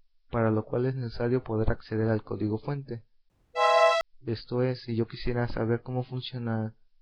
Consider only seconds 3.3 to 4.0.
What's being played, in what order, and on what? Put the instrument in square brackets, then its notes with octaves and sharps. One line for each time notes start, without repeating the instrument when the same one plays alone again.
[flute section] B4 D#5 G#5 C6 [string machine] E5